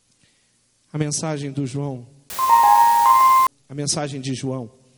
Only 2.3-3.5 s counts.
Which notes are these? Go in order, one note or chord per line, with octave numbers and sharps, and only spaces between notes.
C6
A#5
G#5
A#5
C6
C6